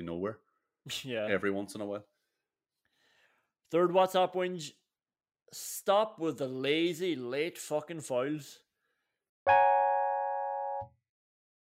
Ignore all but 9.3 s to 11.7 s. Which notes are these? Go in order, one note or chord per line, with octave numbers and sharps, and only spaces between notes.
C#5 F#5 G#5 A#5